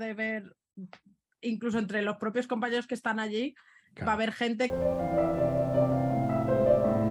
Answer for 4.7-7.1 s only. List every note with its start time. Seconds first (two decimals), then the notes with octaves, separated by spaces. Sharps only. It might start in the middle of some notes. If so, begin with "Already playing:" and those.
Already playing: F2 C5
4.81 D5
4.99 E3 F5
5.13 D5
5.18 E5
5.36 C3 D5
5.55 D5
5.73 C3 D5
5.92 F5
6.10 A2 F5
6.29 E5
6.47 G#3 C5
6.66 D5
6.84 A2 E5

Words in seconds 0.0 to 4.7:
de ver, incluso entre los propios compañeros que están allí, va a haber gente